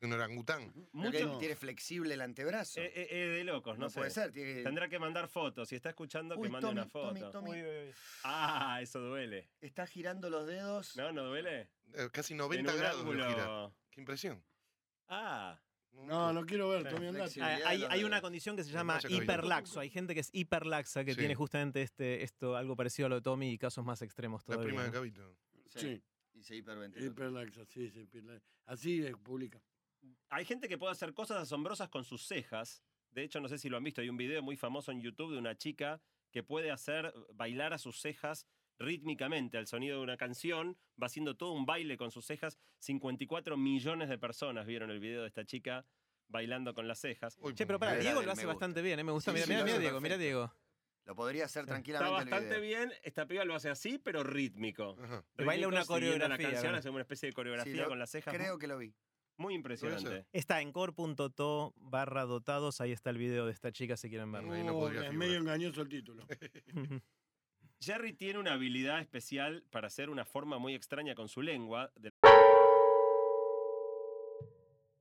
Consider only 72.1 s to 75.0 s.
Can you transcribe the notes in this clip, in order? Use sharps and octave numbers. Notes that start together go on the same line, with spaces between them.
A4 A#4 C#5 G5 B5